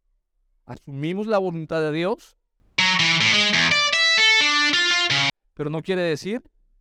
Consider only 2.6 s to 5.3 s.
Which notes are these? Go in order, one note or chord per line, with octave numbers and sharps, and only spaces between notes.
F#3
E3
A2
G#3
E2
D5
E5
A4
D4
F4
F4
C#3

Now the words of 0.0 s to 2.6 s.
Asumimos la voluntad de Dios,